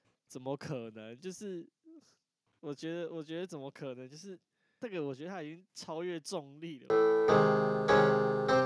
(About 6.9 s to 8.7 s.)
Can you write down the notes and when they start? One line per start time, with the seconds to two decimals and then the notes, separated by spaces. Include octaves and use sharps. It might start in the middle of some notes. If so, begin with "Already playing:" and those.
Already playing: A2 E3 A3
7.28 C3 D#3 G#3
7.88 C3 D#3 G#3 C#4 C#5
8.49 C3 C4 C5